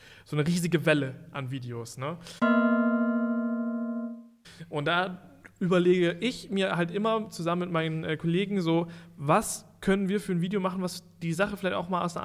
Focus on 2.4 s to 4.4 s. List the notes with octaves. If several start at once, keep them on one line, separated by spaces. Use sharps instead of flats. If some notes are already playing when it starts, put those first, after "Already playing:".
A#3 B3 D#5 E5 C6 F6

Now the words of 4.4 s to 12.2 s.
Und da überlege ich mir halt immer zusammen mit meinen äh, Kollegen so, was können wir für ein Video machen, was die Sache vielleicht auch mal aus einer